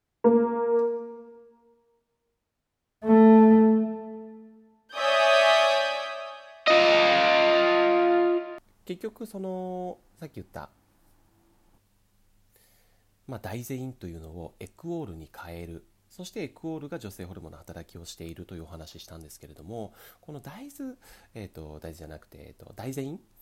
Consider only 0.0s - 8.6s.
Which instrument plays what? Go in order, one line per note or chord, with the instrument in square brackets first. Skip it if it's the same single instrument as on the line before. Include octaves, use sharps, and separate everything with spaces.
[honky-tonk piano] A#3
[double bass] A3
[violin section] C#5 D5 E5 G#5 D#6 G6
[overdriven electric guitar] F4 D#5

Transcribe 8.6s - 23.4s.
結局そのさっき言ったまあ、大豆インというのをエクオールに変えるそしてエクオールが女性ホルモンの働きをしているというお話ししたんですけれどもこの大豆、えーと、大豆じゃなくて、えーと、大豆イン